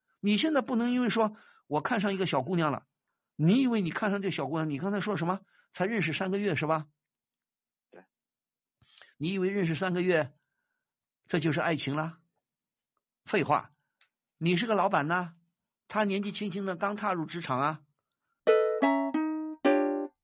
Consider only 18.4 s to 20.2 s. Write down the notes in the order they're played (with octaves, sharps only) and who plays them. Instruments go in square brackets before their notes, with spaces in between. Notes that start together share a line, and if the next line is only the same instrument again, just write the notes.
[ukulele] A4 B4 D#5
C#4 E5 A#5
D#4
D4 F4 G4 C#5